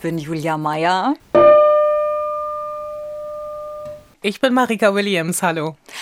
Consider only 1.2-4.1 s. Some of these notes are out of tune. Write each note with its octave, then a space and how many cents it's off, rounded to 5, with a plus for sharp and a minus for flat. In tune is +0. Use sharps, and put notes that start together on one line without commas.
D5 +35